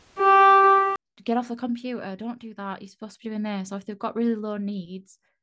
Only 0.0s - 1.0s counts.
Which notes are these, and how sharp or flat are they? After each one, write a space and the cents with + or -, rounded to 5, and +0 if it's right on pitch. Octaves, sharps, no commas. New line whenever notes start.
G4 -5